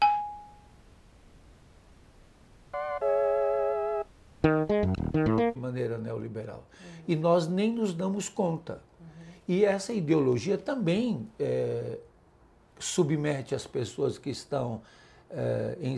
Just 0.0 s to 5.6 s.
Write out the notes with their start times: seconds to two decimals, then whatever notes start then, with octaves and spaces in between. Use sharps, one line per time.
0.02 G#5
2.74 D5 F#5 C6
3.02 G#4 C#5 E5
4.44 D#3
4.69 G#3
4.83 F#2
4.98 D#1
5.14 D#3
5.26 A2
5.38 A#3